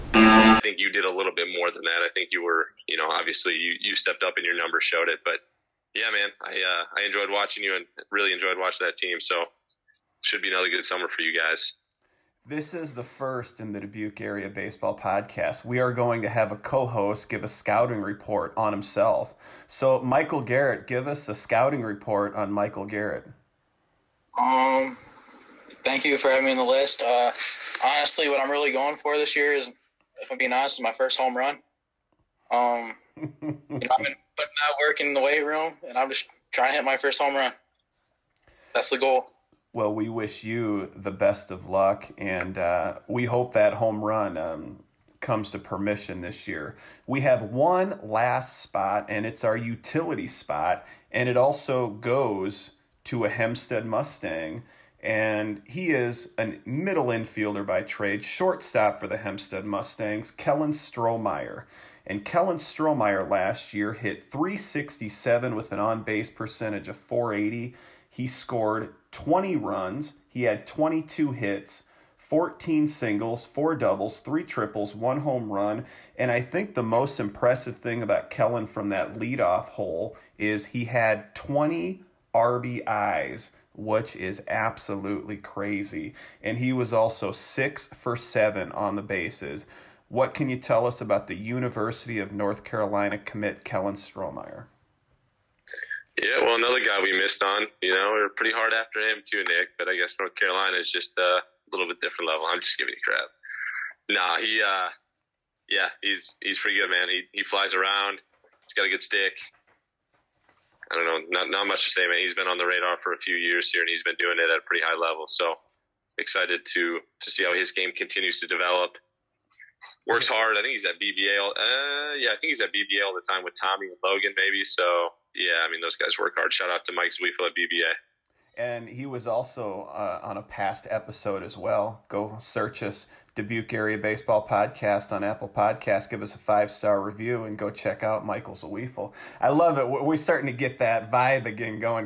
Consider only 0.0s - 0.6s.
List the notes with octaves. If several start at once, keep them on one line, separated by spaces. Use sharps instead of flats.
A2
A2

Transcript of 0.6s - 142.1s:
think you did a little bit more than that. I think you were, you know, obviously you you stepped up and your numbers showed it. But yeah, man, I uh, I enjoyed watching you and really enjoyed watching that team. So should be another good summer for you guys. This is the first in the Dubuque Area Baseball Podcast. We are going to have a co host give a scouting report on himself. So, Michael Garrett, give us a scouting report on Michael Garrett. Um, thank you for having me on the list. Uh, honestly, what I'm really going for this year is, if I'm being honest, is my first home run. Um, you know, I've been putting out work in the weight room, and I'm just trying to hit my first home run. That's the goal. Well, we wish you the best of luck, and uh, we hope that home run um, comes to permission this year. We have one last spot, and it's our utility spot, and it also goes to a Hempstead Mustang. And he is a middle infielder by trade, shortstop for the Hempstead Mustangs, Kellen Strohmeyer. And Kellen Strohmeyer last year hit 367 with an on base percentage of 480. He scored 20 runs. He had 22 hits, 14 singles, four doubles, three triples, one home run. And I think the most impressive thing about Kellen from that leadoff hole is he had 20 RBIs, which is absolutely crazy. And he was also six for seven on the bases. What can you tell us about the University of North Carolina commit Kellen Strohmeyer? Yeah, well, another guy we missed on. You know, we are pretty hard after him too, Nick. But I guess North Carolina is just a little bit different level. I'm just giving you crap. Nah, he, uh, yeah, he's he's pretty good, man. He he flies around. He's got a good stick. I don't know, not not much to say, man. He's been on the radar for a few years here, and he's been doing it at a pretty high level. So excited to to see how his game continues to develop. Works hard. I think he's at BBA. Uh, yeah, I think he's at BBA all the time with Tommy and Logan, maybe. So yeah, I mean those guys work hard. Shout out to Mike Zweifel at BBA. And he was also uh, on a past episode as well. Go search us, Dubuque Area Baseball Podcast on Apple Podcast. Give us a five star review and go check out Michael Zweifel. I love it. We're starting to get that vibe again going,